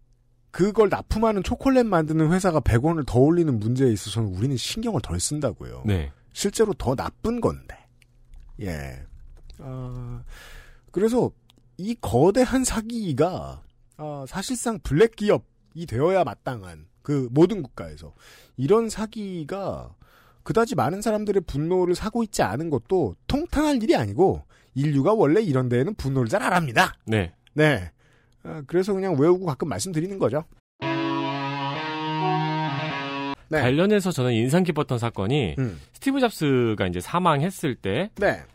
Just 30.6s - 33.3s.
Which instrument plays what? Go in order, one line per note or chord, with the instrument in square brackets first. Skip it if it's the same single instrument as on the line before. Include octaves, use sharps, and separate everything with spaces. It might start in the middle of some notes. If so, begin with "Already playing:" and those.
[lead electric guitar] C#3 [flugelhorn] E4
[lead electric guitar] D#3
[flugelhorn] F#4
[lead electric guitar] C#3
D#3
C#3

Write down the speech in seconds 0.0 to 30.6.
그걸 납품하는 초콜릿 만드는 회사가 100원을 더 올리는 문제에 있어서는 우리는 신경을 덜 쓴다고요. 네. 실제로 더 나쁜 건데. 예. 어, 그래서 이 거대한 사기가 어, 사실상 블랙 기업이 되어야 마땅한 그 모든 국가에서 이런 사기가 그다지 많은 사람들의 분노를 사고 있지 않은 것도 통탄할 일이 아니고 인류가 원래 이런 데에는 분노를 잘 안 합니다. 네. 네. 아, 그래서 그냥 외우고 가끔 말씀드리는 거죠.